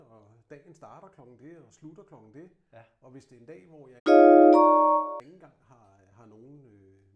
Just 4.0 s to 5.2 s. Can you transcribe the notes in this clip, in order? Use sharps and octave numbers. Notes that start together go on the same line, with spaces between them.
D#4 F4 G#4 C#5 D#5 F5
D5 A#5 C#6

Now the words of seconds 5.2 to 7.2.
ikke engang har, har nogen øh,